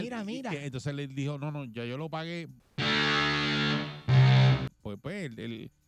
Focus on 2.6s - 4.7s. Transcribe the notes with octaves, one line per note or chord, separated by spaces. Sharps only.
D3 A3
C2